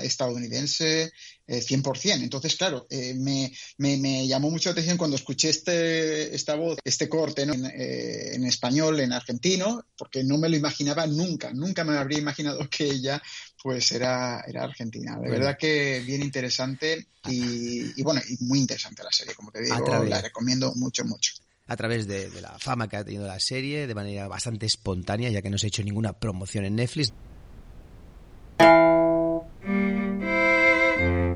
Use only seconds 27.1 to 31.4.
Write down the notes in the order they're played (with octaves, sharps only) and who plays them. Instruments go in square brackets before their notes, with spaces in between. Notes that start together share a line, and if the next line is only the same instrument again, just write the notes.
[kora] E3 F5
[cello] G3 A#3
E4 C5
F2